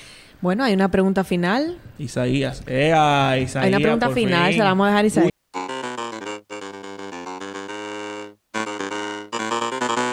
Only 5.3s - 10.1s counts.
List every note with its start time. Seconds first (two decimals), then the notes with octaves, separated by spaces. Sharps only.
5.55 F#2
5.69 C3
5.83 B2
5.98 A#2
6.12 A2
6.21 G2
6.25 G#2
6.51 G#2
6.61 G2
6.72 G2
6.83 G2
6.98 G2
7.12 F2
7.26 F#2
7.40 G2
7.54 G2
7.68 G#2
8.55 A2
8.66 G#2
8.79 G2
8.90 G#2
9.32 A#2
9.39 A2
9.51 A#2
9.61 A#2
9.71 C3
9.81 B2
9.89 A#2
9.97 B2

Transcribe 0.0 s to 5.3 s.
Bueno, hay una pregunta final. Isaías. ¡Ea, Isaías! hay una pregunta final, fin. se la vamos a dejar a Isaías.